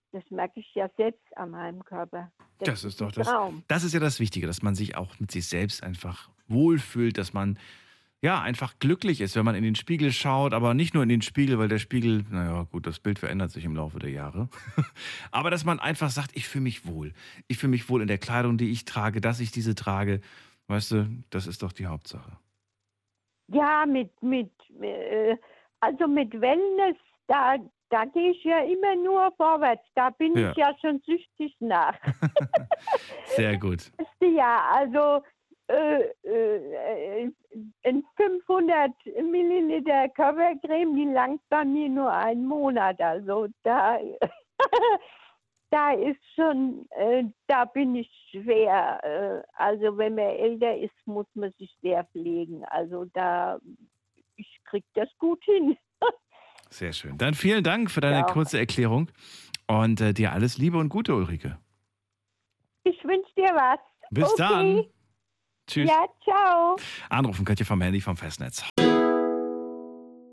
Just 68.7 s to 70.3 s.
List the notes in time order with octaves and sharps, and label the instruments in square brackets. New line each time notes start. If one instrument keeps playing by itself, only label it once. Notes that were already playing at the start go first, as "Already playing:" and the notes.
[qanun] B3 E4 G#4